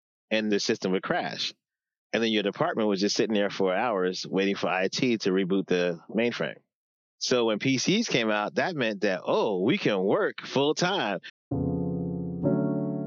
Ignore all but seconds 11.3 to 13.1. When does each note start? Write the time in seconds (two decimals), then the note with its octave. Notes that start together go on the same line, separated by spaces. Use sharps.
11.51 F2 C#3 F3 B3 F4
12.42 D3 F#3 A3 C#4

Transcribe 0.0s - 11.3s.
and the system would crash. And then your department was just sitting there for hours waiting for IT to reboot the mainframe. So when PCs came out, that meant that, oh, we can work full time.